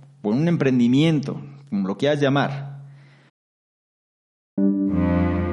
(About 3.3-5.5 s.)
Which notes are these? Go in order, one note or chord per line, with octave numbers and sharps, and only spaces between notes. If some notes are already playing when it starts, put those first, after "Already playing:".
G3 D4
F2 F3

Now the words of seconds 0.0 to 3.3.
o en un emprendimiento, como lo quieras llamar,